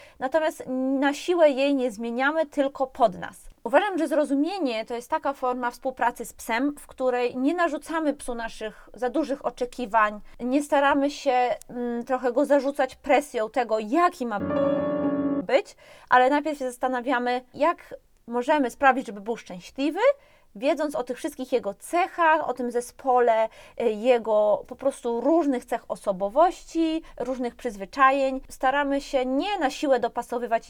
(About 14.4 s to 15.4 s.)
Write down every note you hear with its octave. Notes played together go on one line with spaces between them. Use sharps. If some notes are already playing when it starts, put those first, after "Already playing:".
Already playing: F#2 E3 A3 C#4 D4 C#5
D5
C#5
D4 D5
D4 D5
C#4 C#5